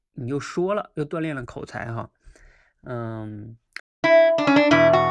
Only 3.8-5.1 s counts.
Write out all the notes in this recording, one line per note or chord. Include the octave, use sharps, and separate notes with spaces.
E4
D4
C#4
D4
E2 B2 E4
F#4